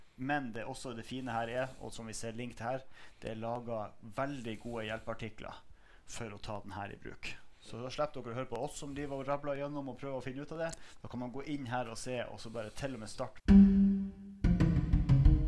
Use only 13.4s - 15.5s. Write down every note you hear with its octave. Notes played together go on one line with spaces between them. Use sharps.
G3
F3
E3
D3
D3
C#3
D#3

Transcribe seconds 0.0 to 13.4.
Men det også det fine her er, og som vi ser link til her, det er laga veldig gode hjelpeartikler for å ta den her i bruk. Så da slipper dere å høre på oss som driver og rabler gjennom og prøver å finne ut av det. Da kan man gå inn her og se, og så bare til og med starte